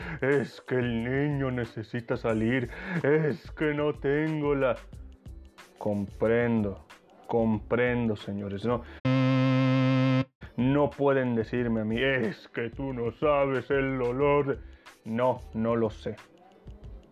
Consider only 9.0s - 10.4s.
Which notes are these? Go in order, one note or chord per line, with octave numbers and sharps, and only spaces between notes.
C3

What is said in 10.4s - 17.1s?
no pueden decirme a mí, es que tú no sabes el olor. No, no lo sé.